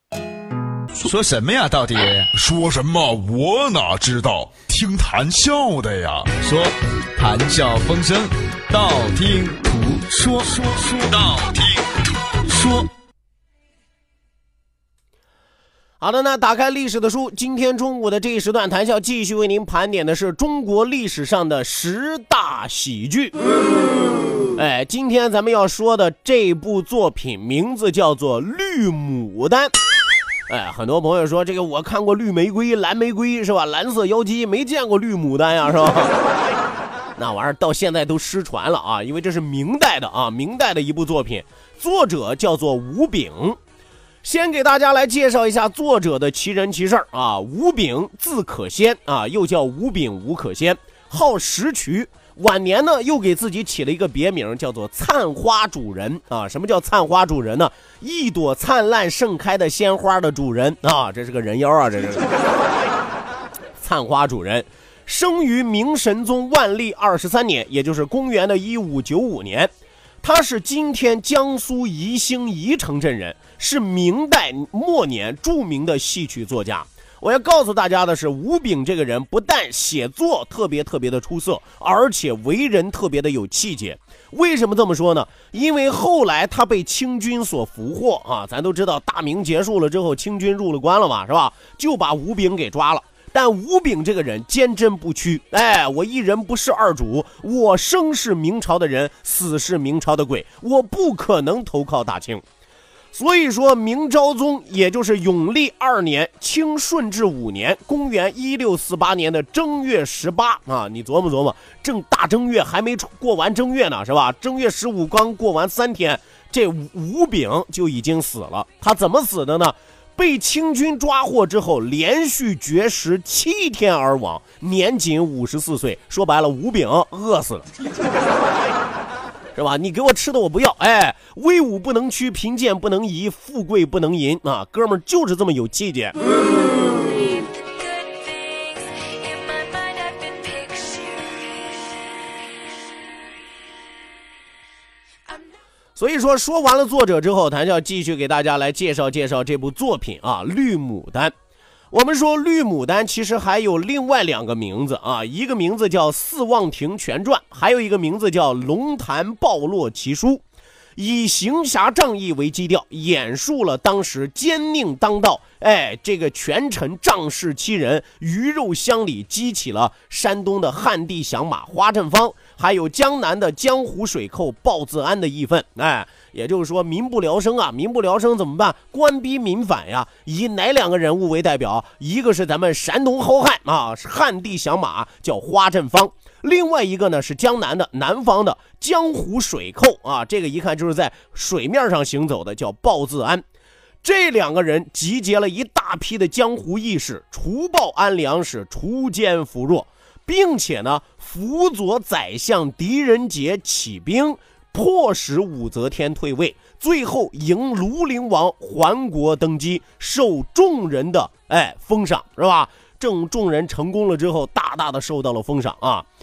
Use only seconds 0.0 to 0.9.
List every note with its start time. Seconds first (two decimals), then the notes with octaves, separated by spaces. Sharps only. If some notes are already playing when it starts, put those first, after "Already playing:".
0.12 F3 G#3 E5 G#5
0.51 B2